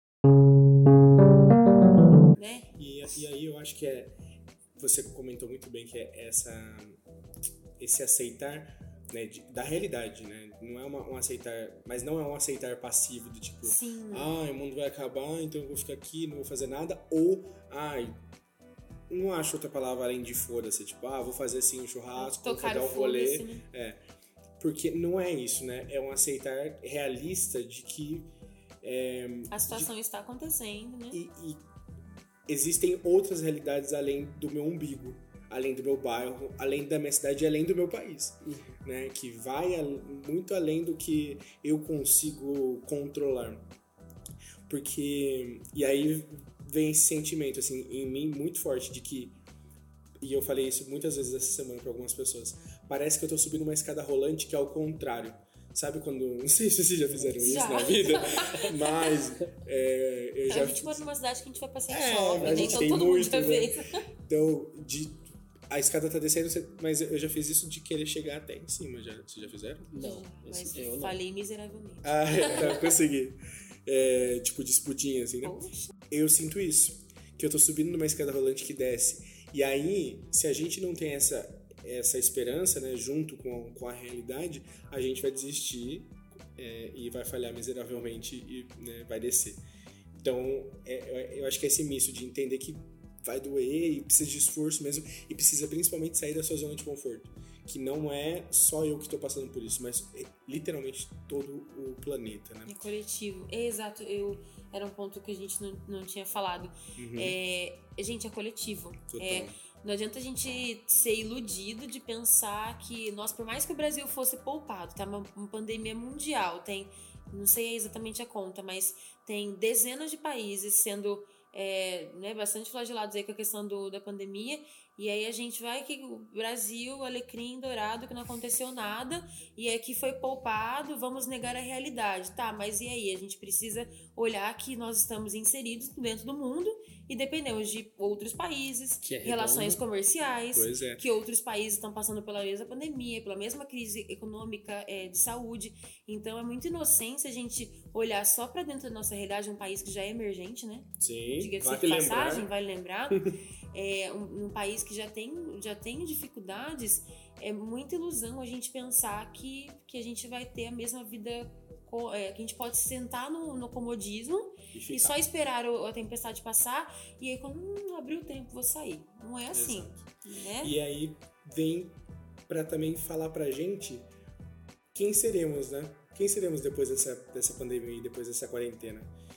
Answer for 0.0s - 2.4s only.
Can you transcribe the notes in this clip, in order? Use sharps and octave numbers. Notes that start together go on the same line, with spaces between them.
C#3
C#3
G3
A#3
G3
F#3
E3
D3